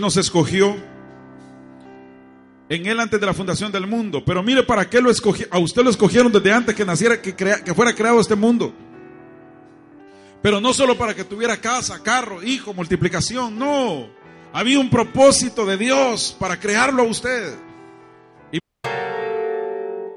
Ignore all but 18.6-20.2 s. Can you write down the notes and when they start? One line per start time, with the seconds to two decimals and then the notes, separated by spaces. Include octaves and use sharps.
18.84 F#3 G3 A#3 A4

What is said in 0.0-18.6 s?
nos escogió en Él antes de la fundación del mundo. Pero mire, ¿para qué lo escogió? A usted lo escogieron desde antes que naciera, que, que fuera creado este mundo. Pero no solo para que tuviera casa, carro, hijo, multiplicación, no. Había un propósito de Dios para crearlo a usted. Y